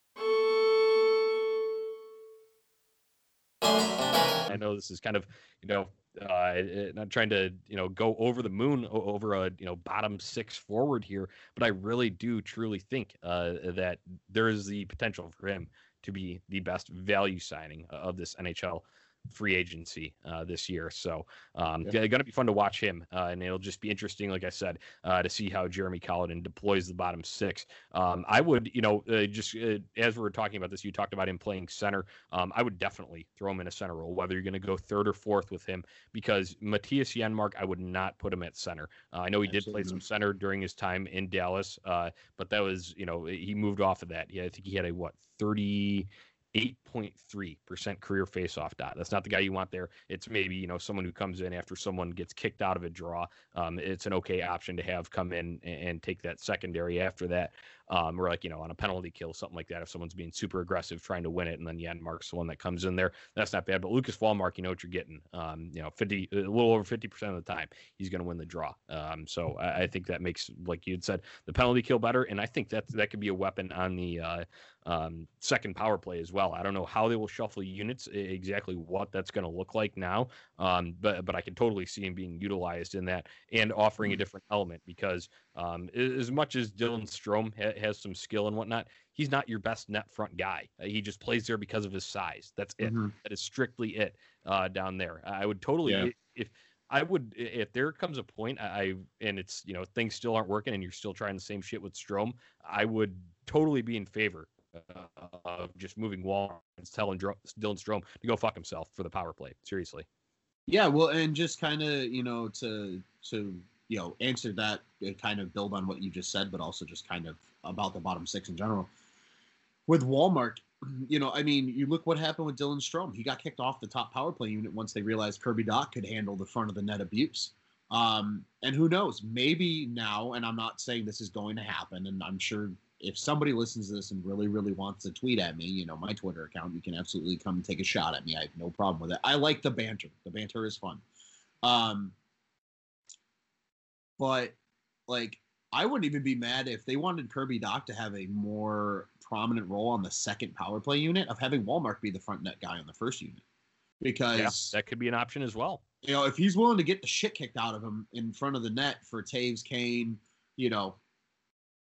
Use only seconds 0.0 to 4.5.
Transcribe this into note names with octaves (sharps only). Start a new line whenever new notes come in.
A4 C#6
F#2 D3 A3 D4 G#5 C6
A#5 B5
C3 D4
C#3 E3 G#3 D#4 A#4 B4
A#4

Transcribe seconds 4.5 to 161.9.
I know this is kind of, you know, uh, not trying to you know go over the moon over a you know bottom six forward here, but I really do truly think uh, that there is the potential for him to be the best value signing of this NHL free agency uh, this year. So um, yeah. going to be fun to watch him, uh, and it'll just be interesting, like I said, uh, to see how Jeremy Colliton deploys the bottom six. Um, I would, you know, uh, just uh, as we were talking about this, you talked about him playing center. Um, I would definitely throw him in a center role, whether you're going to go third or fourth with him, because Mattias Janmark, I would not put him at center. Uh, I know he Absolutely. did play some center during his time in Dallas, but that was, you know, he moved off of that. Yeah, I think he had a what 30 8.3% career faceoff dot. That's not the guy you want there. It's maybe, you know, someone who comes in after someone gets kicked out of a draw. Um, it's an okay option to have come in and, take that secondary after that um, or like you know on a penalty kill, something like that. If someone's being super aggressive trying to win it, and then Janmark's the one that comes in there, that's not bad. But Lucas Wallmark, you know what you're getting. Um, you know, fifty, a little over fifty percent of the time, he's going to win the draw. Um, so I, I, think that makes, like you had said, the penalty kill better, and I think that that could be a weapon on the uh, um, second power play as well. I don't know how they will shuffle units, exactly what that's going to look like now, um, but but I can totally see him being utilized in that and offering a mm. different element because um, as much as Dylan Strome ha- has some skill and whatnot, he's not your best net front guy. Uh, he just plays there because of his size. That's it. Mm-hmm. That is strictly it uh, down there. I would totally yeah. if I would if there comes a point I and it's you know things still aren't working and you're still trying the same shit with Strome, I would totally be in favor of just moving Wall and telling Dylan Strome to go fuck himself for the power play. Seriously. Yeah, well, and just kind of you know to to you know answer that and kind of build on what you just said, but also just kind of about the bottom six in general. With Wallmark, you know, I mean, you look what happened with Dylan Strome. He got kicked off the top power play unit once they realized Kirby Dach could handle the front of the net abuse. Um, and who knows? Maybe now, and I'm not saying this is going to happen, and I'm sure if somebody listens to this and really, really wants to tweet at me, you know, my Twitter account, you can absolutely come and take a shot at me. I have no problem with it. I like the banter. The banter is fun. Um, but like I wouldn't even be mad if they wanted Kirby Dach to have a more prominent role on the second power play unit of having Wallmark be the front net guy on the first unit. Because yeah, that could be an option as well. You know, if he's willing to get the shit kicked out of him in front of the net for Toews, Kane, you know,